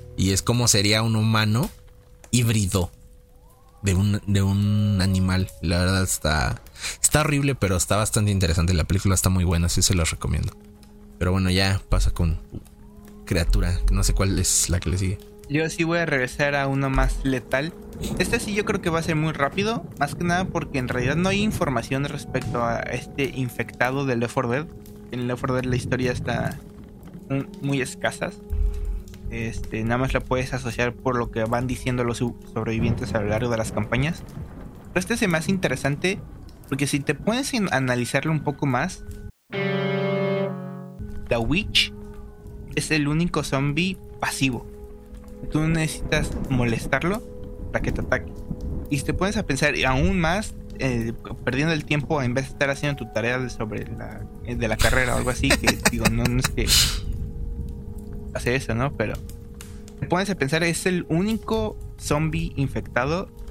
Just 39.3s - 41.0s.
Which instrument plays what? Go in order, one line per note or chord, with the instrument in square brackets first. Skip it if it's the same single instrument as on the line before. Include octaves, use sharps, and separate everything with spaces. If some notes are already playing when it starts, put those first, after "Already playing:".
[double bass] C#3 F#3 [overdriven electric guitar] G3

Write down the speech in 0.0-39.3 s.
Y es como sería un humano híbrido de un, de un animal. La verdad está, está horrible, pero está bastante interesante. La película está muy buena, sí se los recomiendo. Pero bueno, ya pasa con criatura. No sé cuál es la que le sigue. Yo sí voy a regresar a uno más letal. Este sí yo creo que va a ser muy rápido. Más que nada porque en realidad no hay información respecto a este infectado de Left 4 Dead. En Left 4 Dead la historia está muy escasas. Este, nada más la puedes asociar por lo que van diciendo los sobrevivientes a lo largo de las campañas. Pero este es el más interesante porque si te a analizarlo un poco más,